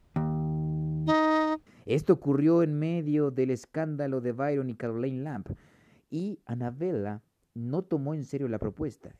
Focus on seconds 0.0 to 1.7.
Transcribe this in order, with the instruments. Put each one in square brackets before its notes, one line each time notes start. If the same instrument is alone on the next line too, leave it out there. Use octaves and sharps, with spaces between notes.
[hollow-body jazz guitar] D#2
[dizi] D#4